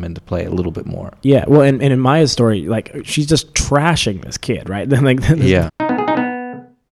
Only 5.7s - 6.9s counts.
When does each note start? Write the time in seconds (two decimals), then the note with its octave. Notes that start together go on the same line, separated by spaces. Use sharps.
5.80 D#4
5.89 B3
5.98 G#4
6.08 D#4
6.17 B3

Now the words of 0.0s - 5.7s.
into play a little bit more. Yeah, well, and, and in Maya's story, like she's just trashing this kid, right? Then, like, this- Yeah.